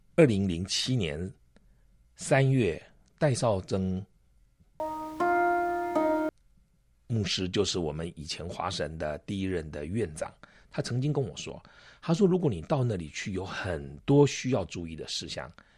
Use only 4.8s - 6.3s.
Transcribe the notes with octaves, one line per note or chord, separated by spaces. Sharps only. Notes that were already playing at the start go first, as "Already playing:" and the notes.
Already playing: D#4
F4
D#4